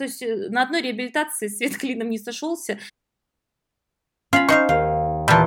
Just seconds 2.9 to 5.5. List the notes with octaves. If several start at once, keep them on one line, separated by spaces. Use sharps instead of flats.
C#4 F4 F5 B5
D#4 C5 F5 C#6
D#2 F5
A#2 E3 G3 A5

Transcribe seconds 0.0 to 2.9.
То есть э, на одной реабилитации свет клином не сошелся.